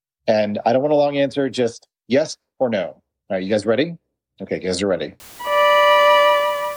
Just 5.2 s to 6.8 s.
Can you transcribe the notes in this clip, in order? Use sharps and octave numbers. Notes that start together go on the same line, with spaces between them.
D5 B5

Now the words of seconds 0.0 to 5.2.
And I don't want a long answer, just yes or no. All right, you guys ready? Okay, you guys are ready.